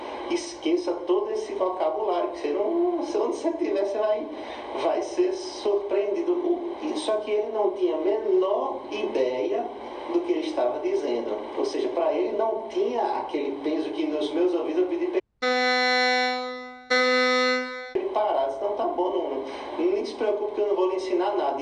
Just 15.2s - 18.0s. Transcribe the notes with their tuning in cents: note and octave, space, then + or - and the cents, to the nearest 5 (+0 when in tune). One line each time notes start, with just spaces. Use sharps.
B3 +30
B3 +40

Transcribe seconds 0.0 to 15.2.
esqueça todo esse vocabulário, que você não, onde você estiver, você vai, vai ser surpreendido. Só que ele não tinha a menor ideia do que ele estava dizendo. Ou seja, para ele não tinha aquele peso que nos meus ouvidos eu pedi para